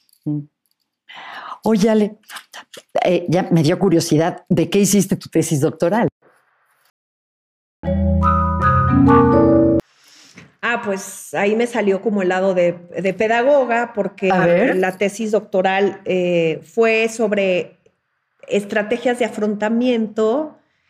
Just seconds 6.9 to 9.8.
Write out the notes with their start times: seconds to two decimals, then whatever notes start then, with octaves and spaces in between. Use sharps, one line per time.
7.83 E2 E3 G3 C#5
8.21 B5 D#6 E6 F#6
8.60 F#2 C3 D#6 F#6 G#6
8.88 F#3 A3 B3 C#4
9.06 A#4 G#5 A5 C#6 D6 F#6
9.32 E4 A4 C#5 D5